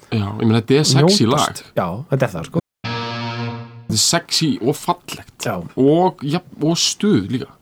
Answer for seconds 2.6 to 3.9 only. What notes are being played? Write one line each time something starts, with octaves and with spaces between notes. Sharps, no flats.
A#2